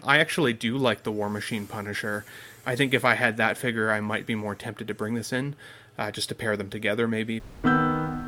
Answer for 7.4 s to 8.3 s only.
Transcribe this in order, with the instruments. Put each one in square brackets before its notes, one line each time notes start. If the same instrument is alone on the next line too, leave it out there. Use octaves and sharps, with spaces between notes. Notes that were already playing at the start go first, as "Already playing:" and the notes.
[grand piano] D#3 B3 E6 G6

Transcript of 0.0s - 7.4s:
I actually do like the War Machine Punisher. I think if I had that figure, I might be more tempted to bring this in, uh, just to pair them together, maybe.